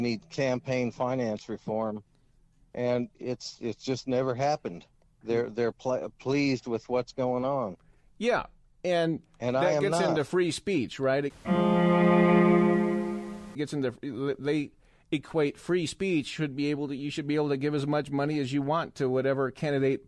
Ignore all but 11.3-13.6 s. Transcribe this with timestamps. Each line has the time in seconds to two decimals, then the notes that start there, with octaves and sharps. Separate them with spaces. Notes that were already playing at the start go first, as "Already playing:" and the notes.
11.46 F3 G#3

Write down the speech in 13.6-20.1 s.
gets into they equate free speech should be able to you should be able to give as much money as you want to whatever candidate